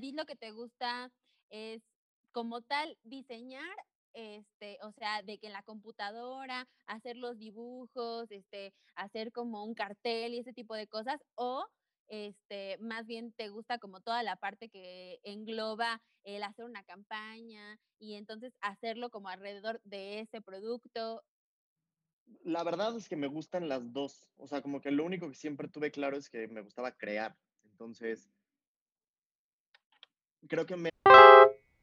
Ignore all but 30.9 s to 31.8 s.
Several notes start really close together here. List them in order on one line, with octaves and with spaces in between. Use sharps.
G4 C5 E5 G#4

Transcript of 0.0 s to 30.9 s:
ti lo que te gusta es como tal diseñar, este, o sea, de que en la computadora hacer los dibujos, este, hacer como un cartel y ese tipo de cosas, o este, más bien te gusta como toda la parte que engloba el hacer una campaña y entonces hacerlo como alrededor de ese producto la verdad es que me gustan las dos. O sea, como que lo único que siempre tuve claro es que me gustaba crear. Entonces, creo que me